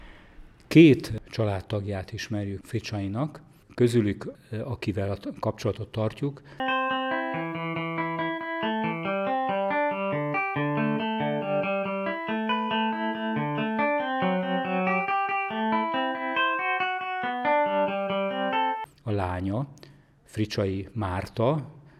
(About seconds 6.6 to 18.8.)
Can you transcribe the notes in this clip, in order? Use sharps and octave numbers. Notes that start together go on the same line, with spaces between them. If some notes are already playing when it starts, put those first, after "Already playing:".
Already playing: C4
C5
C4
E4
E3
E3
E3
E4
E4
E4
A3
E3
G3
C4
G3
D4
G3
D3
G4
D3
A3
A3
D3
G3
G3
G3
E4
A3
B4
A3
E4
A3
D3
A3
D4
C4
F#3
C4
F#3
G4
G4
G4
A3
E4
C4
E4
C5
F#4
F#4
F#4
B3
D4
G3
G3
G3
C4
A4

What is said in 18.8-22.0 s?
a lánya, Fricsai Márta,